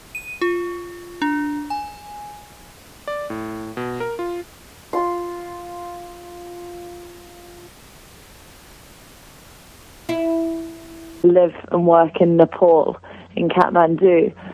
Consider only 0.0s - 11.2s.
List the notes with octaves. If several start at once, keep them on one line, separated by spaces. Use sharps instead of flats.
D#7
F4
D4
G#5
D5
A2
B2
A#4
F4
F4 C6
E4